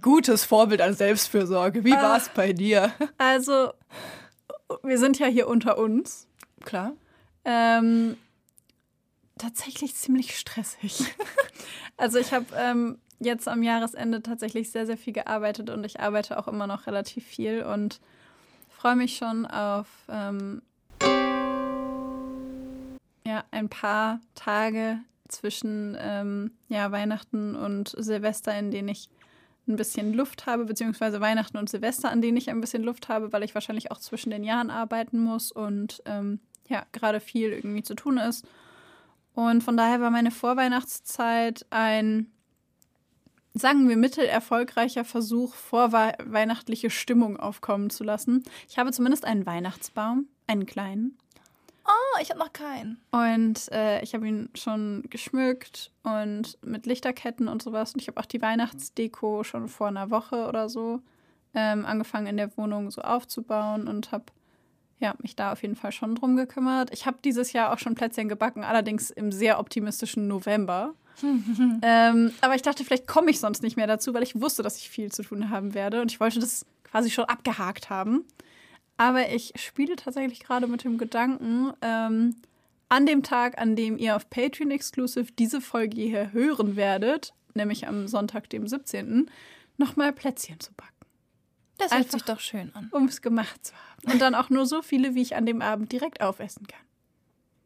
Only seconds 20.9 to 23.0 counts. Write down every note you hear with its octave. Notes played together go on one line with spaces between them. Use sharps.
C4 G4 C#5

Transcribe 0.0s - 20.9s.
gutes Vorbild an Selbstfürsorge. Wie äh, war es bei dir? Also, wir sind ja hier unter uns. Klar. Ähm, tatsächlich ziemlich stressig. also ich habe ähm, jetzt am Jahresende tatsächlich sehr, sehr viel gearbeitet und ich arbeite auch immer noch relativ viel und freue mich schon auf ähm,